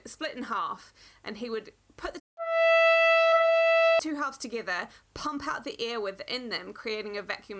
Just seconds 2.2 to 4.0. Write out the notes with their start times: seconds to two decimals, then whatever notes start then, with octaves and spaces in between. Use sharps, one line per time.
2.40 E5
3.34 E5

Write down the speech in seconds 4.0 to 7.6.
two halves together, pump out the air within them, creating a vacuum